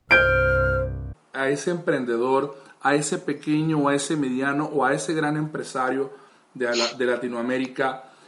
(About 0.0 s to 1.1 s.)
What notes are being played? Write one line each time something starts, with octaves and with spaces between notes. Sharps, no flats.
C2 G2 C5 F6 G6 D7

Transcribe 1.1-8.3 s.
a ese emprendedor, a ese pequeño o a ese mediano o a ese gran empresario de, de Latinoamérica.